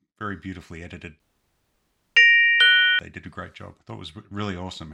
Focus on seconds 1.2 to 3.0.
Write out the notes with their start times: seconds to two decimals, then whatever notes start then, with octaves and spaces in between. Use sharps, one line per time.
2.16 A#6 D7 F7
2.60 F#6 G7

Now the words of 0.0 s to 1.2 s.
very beautifully edited.